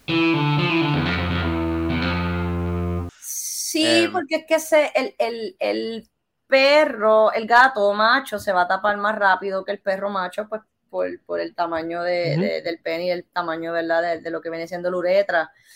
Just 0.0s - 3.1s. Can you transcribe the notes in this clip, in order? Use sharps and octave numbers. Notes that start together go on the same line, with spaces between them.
E3
D3
F3
E3
D3
E2
F2
F2
F2
E2
E2
F2